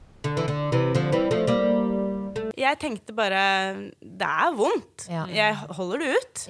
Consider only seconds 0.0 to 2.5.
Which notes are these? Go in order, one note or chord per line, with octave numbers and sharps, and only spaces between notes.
D3
E3
D3
C3 E3
D3 F3
E3 G3
F3 A3
G3 A#3
A3